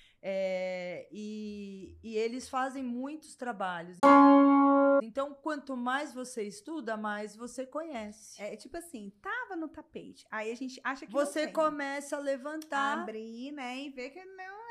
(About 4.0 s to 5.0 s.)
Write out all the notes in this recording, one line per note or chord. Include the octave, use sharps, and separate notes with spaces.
C#4 C6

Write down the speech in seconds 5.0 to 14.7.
Então, quanto mais você estuda, mais você conhece. É tipo assim, tava no tapete. Aí a gente acha que você começa a levantar, abrir, né, e ver que não